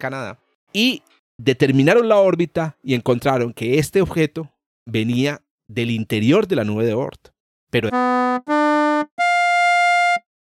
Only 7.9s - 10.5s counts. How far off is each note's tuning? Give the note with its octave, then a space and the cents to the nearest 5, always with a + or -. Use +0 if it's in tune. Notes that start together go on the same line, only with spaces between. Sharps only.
B3 +20
D4 +30
F5 +10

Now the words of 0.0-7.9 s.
Canadá. Y determinaron la órbita y encontraron que este objeto venía del interior de la nube de Oort, pero